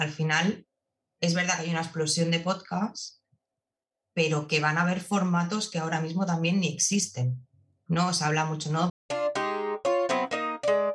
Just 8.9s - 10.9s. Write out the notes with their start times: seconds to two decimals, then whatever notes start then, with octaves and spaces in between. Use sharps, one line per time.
9.10 D4 F4
9.35 G#3 D#4 G4
9.85 F4 C#5
10.09 F#3 B3 C4 E4
10.31 A#3 D#4 D#5
10.63 G#3 D5